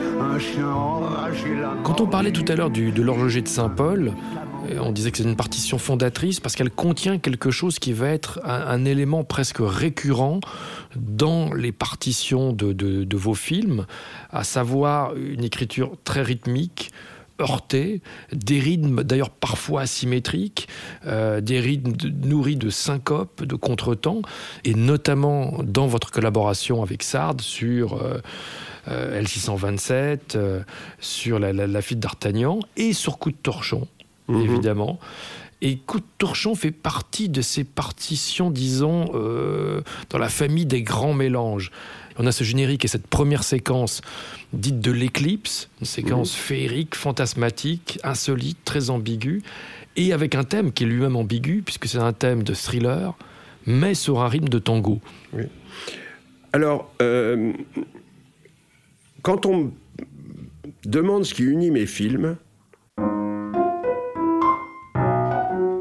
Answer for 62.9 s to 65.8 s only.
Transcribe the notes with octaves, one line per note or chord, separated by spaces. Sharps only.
G#2
F4
B4
E4
C6
B1
F#5
F#3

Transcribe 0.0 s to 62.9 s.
un chien enragé la Quand on parlait tout à l'heure de l'horloger de Saint-Paul, on disait que c'est une partition fondatrice parce qu'elle contient quelque chose qui va être un, élément presque récurrent dans les partitions de, vos films, à savoir une écriture très rythmique, heurtés, des rythmes d'ailleurs parfois asymétriques, euh, des rythmes nourris de syncopes, de contretemps, et notamment dans votre collaboration avec Sard sur euh, euh, L627, sur la, la, d'Artagnan, et sur Coup de Torchon, mhm. évidemment. Et Coup de Torchon fait partie de ces partitions, disons, dans la famille des grands mélanges. On a ce générique et cette première séquence dite de l'éclipse, une séquence féerique, fantasmatique, insolite, très ambiguë, et avec un thème qui est lui-même ambigu, puisque c'est un thème de thriller, mais sur un rythme de tango. Oui. Alors, euh, quand on demande ce qui unit mes films,